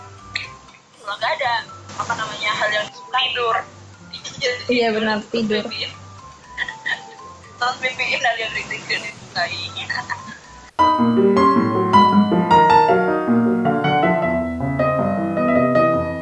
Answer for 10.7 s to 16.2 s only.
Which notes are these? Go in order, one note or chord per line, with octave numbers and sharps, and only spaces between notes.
D#4 B5
A#2
G3
C#4 C6
A2
F#3
G#2 B5
G#2
F3
D#3 A#5
D#3 A5
F#3 F5
D#4
A#2
F#3
D3 F5
D3 F#5
F3 E5
E2 E5
E2
C#3
C4 D#5
G2
E3
B3 D#5
E5
C3 D#5
E3 D#5
F2